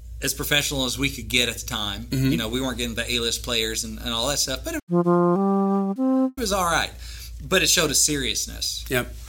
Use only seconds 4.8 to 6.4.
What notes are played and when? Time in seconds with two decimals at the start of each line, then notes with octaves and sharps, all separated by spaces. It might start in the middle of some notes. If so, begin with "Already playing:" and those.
4.89 F3
5.05 F3
5.36 G3
5.97 C4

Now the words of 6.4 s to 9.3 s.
was all right. But it showed a seriousness, Yep.